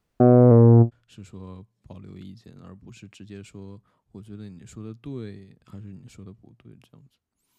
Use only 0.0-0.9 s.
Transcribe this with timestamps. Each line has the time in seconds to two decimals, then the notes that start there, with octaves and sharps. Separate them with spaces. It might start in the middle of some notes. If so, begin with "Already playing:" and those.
0.20 B2
0.51 A#2